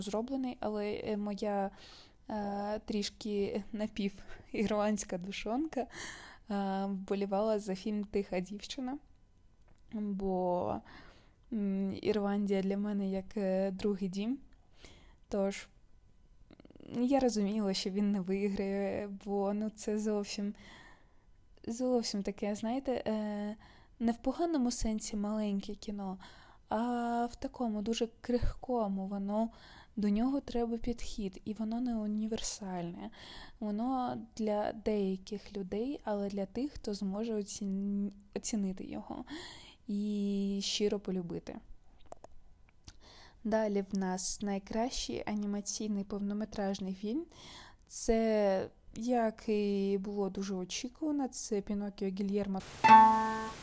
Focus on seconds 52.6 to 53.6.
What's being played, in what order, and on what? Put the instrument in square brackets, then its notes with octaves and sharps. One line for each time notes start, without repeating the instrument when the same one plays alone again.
[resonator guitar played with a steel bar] A3 A5